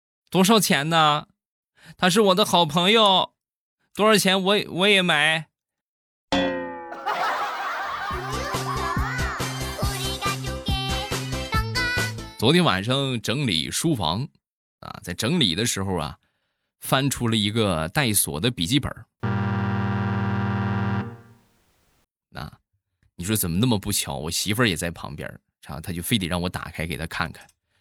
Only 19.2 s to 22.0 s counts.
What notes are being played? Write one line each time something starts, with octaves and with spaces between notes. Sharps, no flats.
G2 A#2